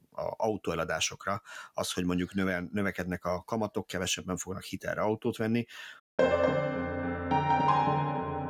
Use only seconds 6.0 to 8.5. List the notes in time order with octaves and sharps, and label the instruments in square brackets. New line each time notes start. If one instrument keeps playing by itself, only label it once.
[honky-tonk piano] F2 C5
D5
D3 C5
F2
F2
D3 G5 A#5
G5 A#5
D3 A#5
G#5 C6
D3
F2